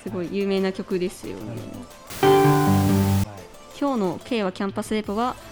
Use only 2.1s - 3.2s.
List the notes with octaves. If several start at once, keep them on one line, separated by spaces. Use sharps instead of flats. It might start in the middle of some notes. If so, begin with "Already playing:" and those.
D3 G4
D3
G2
G2